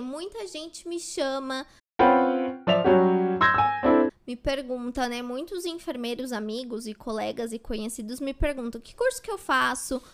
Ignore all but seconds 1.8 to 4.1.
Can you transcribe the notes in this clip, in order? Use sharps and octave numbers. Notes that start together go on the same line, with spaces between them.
C4 C#4 F4 B4 F#5 G5
F3 D5 E5 F7
F#3 G3 C#4 F#4 G4
C6 E6 G6 G#6 A#6
G#5 E6
C4 D4 E4 A4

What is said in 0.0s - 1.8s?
Muita gente me chama,